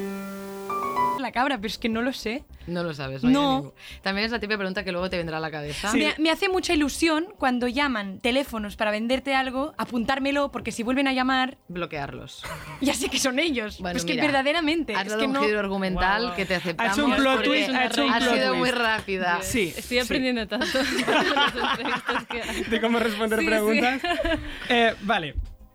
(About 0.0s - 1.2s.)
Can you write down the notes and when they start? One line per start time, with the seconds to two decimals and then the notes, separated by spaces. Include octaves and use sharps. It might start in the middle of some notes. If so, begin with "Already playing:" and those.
Already playing: G3
0.70 D6
0.83 C#6
0.96 B5